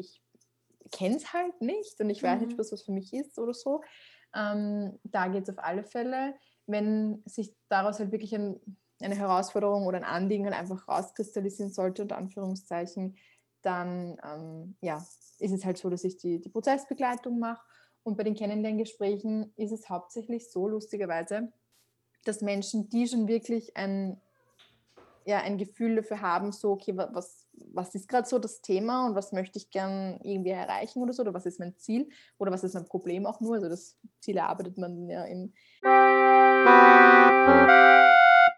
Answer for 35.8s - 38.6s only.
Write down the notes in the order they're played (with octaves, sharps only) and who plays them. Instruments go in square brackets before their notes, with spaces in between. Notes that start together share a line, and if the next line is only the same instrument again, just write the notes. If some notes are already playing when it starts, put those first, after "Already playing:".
[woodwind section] C4 G4 G5
[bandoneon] B3 F#4 B4
F2 C#4
F5 F#5